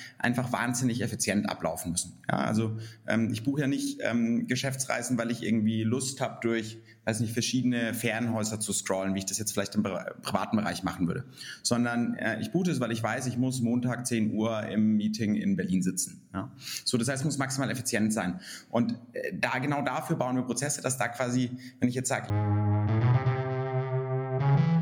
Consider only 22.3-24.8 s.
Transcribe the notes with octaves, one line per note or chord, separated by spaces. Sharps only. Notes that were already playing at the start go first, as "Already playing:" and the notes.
Already playing: G#2
A2
B2
C3
C3
C#3
E3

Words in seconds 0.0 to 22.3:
einfach wahnsinnig effizient ablaufen müssen. Ja, also ähm, ich buche ja nicht ähm, Geschäftsreisen, weil ich irgendwie Lust habe, durch, weiß nicht, verschiedene Ferienhäuser zu scrollen, wie ich das jetzt vielleicht im privaten Bereich machen würde, sondern äh, ich buche es, weil ich weiß, ich muss Montag 10 Uhr im Meeting in Berlin sitzen. Ja? So, das heißt, es muss maximal effizient sein. Und äh, da genau dafür bauen wir Prozesse, dass da quasi, wenn ich jetzt sage,